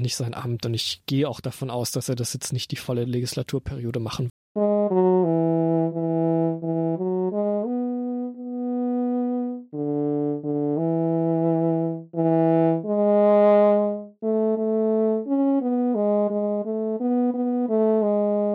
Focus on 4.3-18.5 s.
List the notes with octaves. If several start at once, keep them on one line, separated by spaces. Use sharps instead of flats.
G#3
F#3
E3
E3
E3
F#3
G#3
B3
B3
D3
D3
E3
E3
G#3
A3
A3
C#4
B3
G#3
G#3
A3
B3
B3
A3
G#3